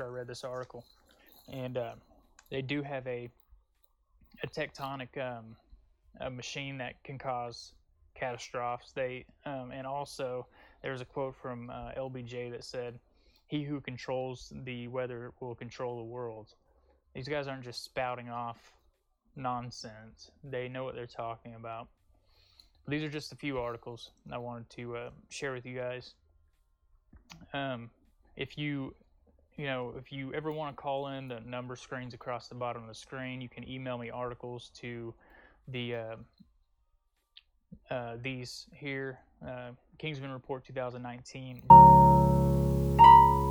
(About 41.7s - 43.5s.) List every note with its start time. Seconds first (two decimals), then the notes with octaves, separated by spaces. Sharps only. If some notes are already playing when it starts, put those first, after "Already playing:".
Already playing: C#2 C#3 F3 A#3 C#5 A#5
42.99 A#5
43.04 B5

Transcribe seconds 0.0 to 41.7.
I read this article. And uh, they do have a a tectonic um, a machine that can cause catastrophes. They um, and also there's a quote from uh, LBJ that said, "He who controls the weather will control the world." These guys aren't just spouting off nonsense. They know what they're talking about. These are just a few articles I wanted to uh, share with you guys um, if you you know, if you ever want to call in, the number screens across the bottom of the screen. You can email me articles to the uh, uh, these here, uh, Kingsmen Report 2019